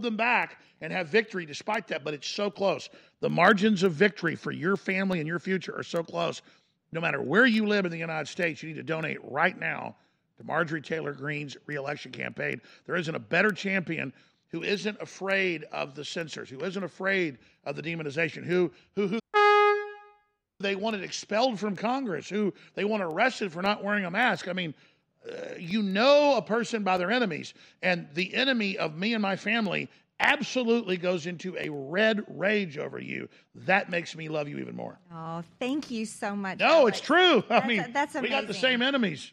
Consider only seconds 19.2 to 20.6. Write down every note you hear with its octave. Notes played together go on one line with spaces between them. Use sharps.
G#4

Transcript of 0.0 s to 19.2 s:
them back and have victory despite that. But it's so close. The margins of victory for your family and your future are so close. No matter where you live in the United States, you need to donate right now to Marjorie Taylor Greene's reelection campaign. There isn't a better champion who isn't afraid of the censors, who isn't afraid of the demonization, who who who